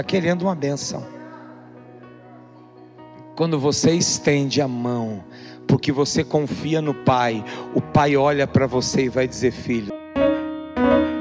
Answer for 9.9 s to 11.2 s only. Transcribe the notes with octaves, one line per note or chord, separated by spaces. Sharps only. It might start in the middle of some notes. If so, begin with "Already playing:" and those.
Already playing: D#4
C#4
D#4
B3
C#4
D#4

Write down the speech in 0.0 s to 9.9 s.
querendo uma benção. Quando você estende a mão, porque você confia no Pai, o Pai olha para você e vai dizer: Filho,